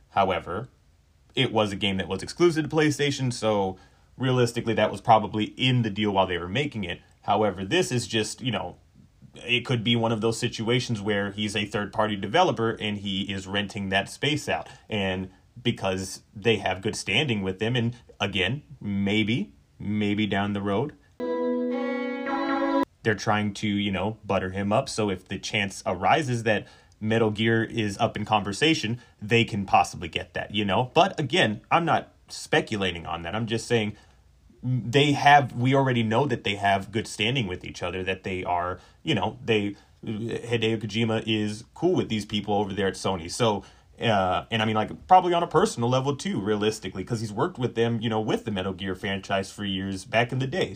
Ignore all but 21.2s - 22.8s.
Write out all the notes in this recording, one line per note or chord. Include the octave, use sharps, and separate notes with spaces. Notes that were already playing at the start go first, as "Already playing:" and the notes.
Already playing: B3 E4
C#4
C#4 E4
C#4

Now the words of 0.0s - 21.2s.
However, it was a game that was exclusive to PlayStation, so realistically that was probably in the deal while they were making it. However, this is just, you know, it could be one of those situations where he's a third party developer and he is renting that space out. And because they have good standing with them. And again, maybe, maybe down the road,